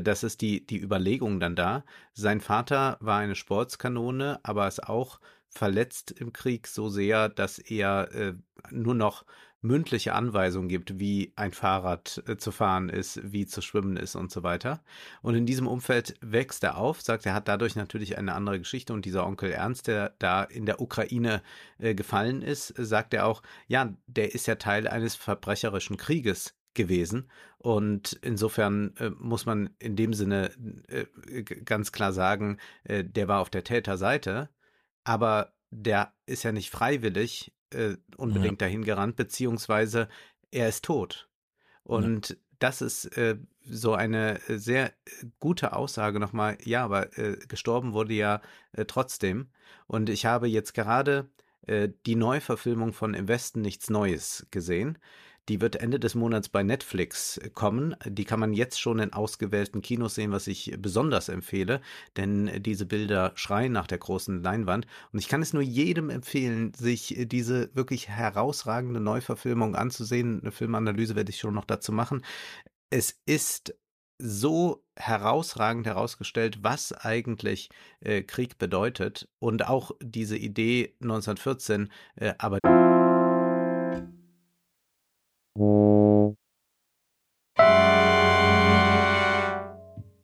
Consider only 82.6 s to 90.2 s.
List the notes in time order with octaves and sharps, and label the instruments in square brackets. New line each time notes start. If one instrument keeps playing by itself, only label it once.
[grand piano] F3 C4 E4 F4
[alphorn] G#2
[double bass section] F#2 G#3 [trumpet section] G3 F#4 F#5 [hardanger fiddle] D5 C6 [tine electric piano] E5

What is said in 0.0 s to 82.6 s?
Das ist die, die Überlegung dann da. Sein Vater war eine Sportskanone, aber ist auch verletzt im Krieg so sehr, dass er äh, nur noch mündliche Anweisungen gibt, wie ein Fahrrad äh, zu fahren ist, wie zu schwimmen ist und so weiter. Und in diesem Umfeld wächst er auf, sagt, er hat dadurch natürlich eine andere Geschichte und dieser Onkel Ernst, der da in der Ukraine äh, gefallen ist, sagt er auch, ja, der ist ja Teil eines verbrecherischen Krieges gewesen. Und insofern äh, muss man in dem Sinne äh, ganz klar sagen, äh, der war auf der Täterseite aber der ist ja nicht freiwillig äh, unbedingt ja. dahin gerannt, beziehungsweise er ist tot. Und ja. das ist äh, so eine sehr gute Aussage nochmal. Ja, aber äh, gestorben wurde ja äh, trotzdem. Und ich habe jetzt gerade äh, die Neuverfilmung von Im Westen nichts Neues gesehen. Die wird Ende des Monats bei Netflix kommen. Die kann man jetzt schon in ausgewählten Kinos sehen, was ich besonders empfehle, denn diese Bilder schreien nach der großen Leinwand. Und ich kann es nur jedem empfehlen, sich diese wirklich herausragende Neuverfilmung anzusehen. Eine Filmanalyse werde ich schon noch dazu machen. Es ist so herausragend herausgestellt, was eigentlich äh, Krieg bedeutet und auch diese Idee 1914, äh, aber